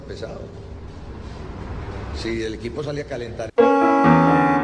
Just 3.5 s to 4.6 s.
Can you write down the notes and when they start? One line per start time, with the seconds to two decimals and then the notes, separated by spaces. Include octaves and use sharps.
3.58 A#3 C#4
3.81 E4
4.04 E2
4.27 D3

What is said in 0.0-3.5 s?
pesado. Si el equipo sale a calentar